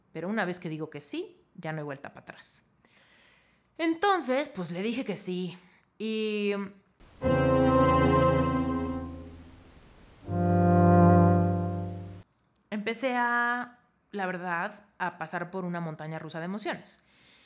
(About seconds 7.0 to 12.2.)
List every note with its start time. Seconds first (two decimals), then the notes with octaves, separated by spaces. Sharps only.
7.23 E2 C#3 C4 C5
10.26 G2 F3